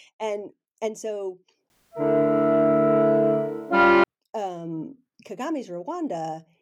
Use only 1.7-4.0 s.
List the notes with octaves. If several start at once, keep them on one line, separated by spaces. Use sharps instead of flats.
D3 A3 E4 A#4 E5
G3 C#4 F4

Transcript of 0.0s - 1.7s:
And and so